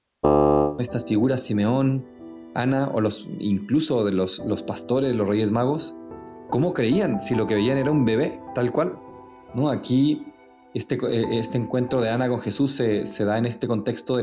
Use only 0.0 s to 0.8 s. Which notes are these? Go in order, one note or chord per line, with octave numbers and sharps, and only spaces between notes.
D2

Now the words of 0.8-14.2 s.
Estas figuras, Simeón, Ana o los, incluso de los, los pastores, los reyes magos, ¿cómo creían si lo que veían era un bebé, tal cual? ¿No? Aquí este, eh, este encuentro de Ana con Jesús se, se da en este contexto de